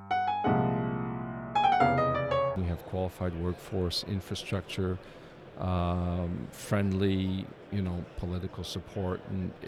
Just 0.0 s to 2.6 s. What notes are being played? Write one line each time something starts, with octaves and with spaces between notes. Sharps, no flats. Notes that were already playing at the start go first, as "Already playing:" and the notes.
Already playing: G2
F#5
G#5
C2 A#2 F3 G#3 F#5
G#5
G5
F#5
F1 E2 C#3 F5
D#5
D5
C#5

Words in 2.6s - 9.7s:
We have qualified workforce, infrastructure, um, friendly, you know, political support, and